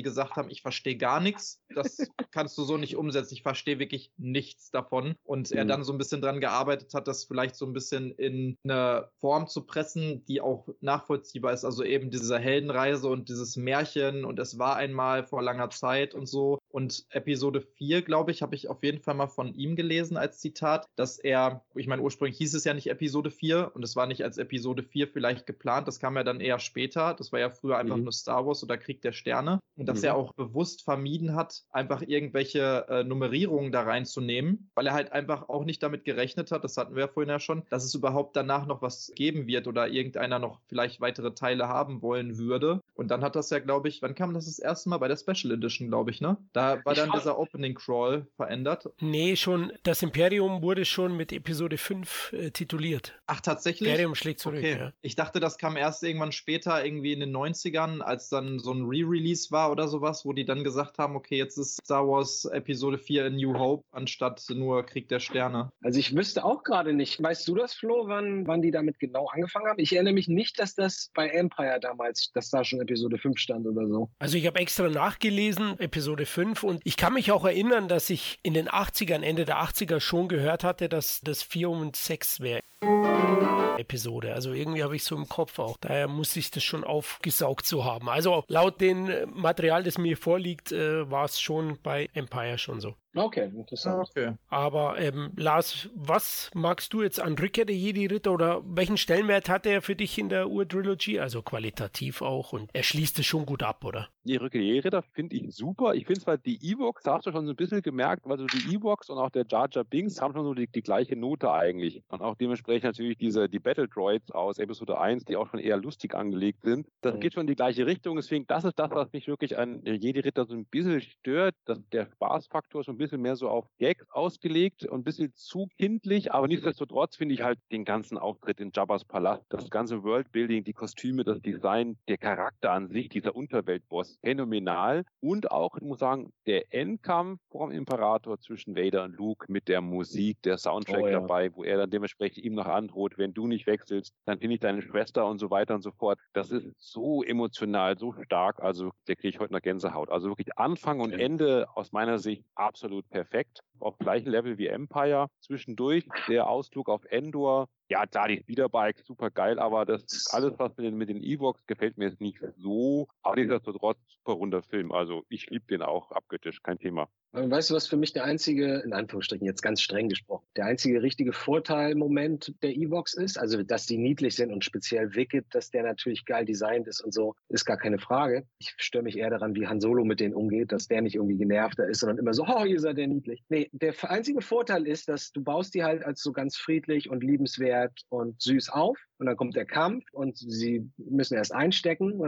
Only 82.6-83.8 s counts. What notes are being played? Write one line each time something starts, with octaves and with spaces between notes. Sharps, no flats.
G#3
F4 D5 D#5
F#3 F#4 G4 C5
G3
G2 B3 B4 E5
D4 G4 A4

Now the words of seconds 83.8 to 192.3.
Episode. Also irgendwie habe ich so im Kopf auch. Daher muss ich das schon aufgesaugt zu haben. Also laut dem Material, das mir vorliegt, äh, war es schon bei Empire schon so. Okay, interessant. Okay. Aber ähm, Lars, was magst du jetzt an Rückkehr der Jedi-Ritter oder welchen Stellenwert hat er für dich in der Ur-Trilogy? Also qualitativ auch und er schließt es schon gut ab, oder? Die Rückkehr der Jedi-Ritter finde ich super. Ich finde zwar die Evox, da hast du schon so ein bisschen gemerkt, weil so die Evox und auch der Jar Jar Binks haben schon so die, die gleiche Note eigentlich. Und auch dementsprechend natürlich diese, die Battle Droids aus Episode 1, die auch schon eher lustig angelegt sind. Das mhm. geht schon in die gleiche Richtung. Deswegen, das ist das, was mich wirklich an Jedi-Ritter so ein bisschen stört, dass der Spaßfaktor schon ein bisschen mehr so auf Gags ausgelegt und ein bisschen zu kindlich, aber nichtsdestotrotz finde ich halt den ganzen Auftritt in Jabba's Palast, das ganze Worldbuilding, die Kostüme, das Design, der Charakter an sich, dieser Unterweltboss, phänomenal. Und auch, ich muss sagen, der Endkampf vom Imperator zwischen Vader und Luke mit der Musik, der Soundtrack oh, ja. dabei, wo er dann dementsprechend ihm noch androht, wenn du nicht wechselst, dann bin ich deine Schwester und so weiter und so fort. Das ist so emotional, so stark, also der kriege ich heute noch Gänsehaut. Also wirklich Anfang und Ende aus meiner Sicht absolut perfekt. Auf gleichem Level wie Empire. Zwischendurch der Ausflug auf Endor ja, klar, die Speederbike, super geil, aber das alles, was mit den, mit Evox gefällt mir jetzt nicht so. Aber nichtsdestotrotz super runder Film. Also ich liebe den auch abgöttisch, kein Thema. Weißt du, was für mich der einzige, in Anführungsstrichen jetzt ganz streng gesprochen, der einzige richtige Vorteilmoment der Evox ist? Also, dass die niedlich sind und speziell Wicked, dass der natürlich geil designt ist und so, ist gar keine Frage. Ich störe mich eher daran, wie Han Solo mit denen umgeht, dass der nicht irgendwie genervter ist, sondern immer so, oh, ihr seid der niedlich. Nee, der einzige Vorteil ist, dass du baust die halt als so ganz friedlich und liebenswert und süß auf und dann kommt der Kampf und sie müssen erst einstecken und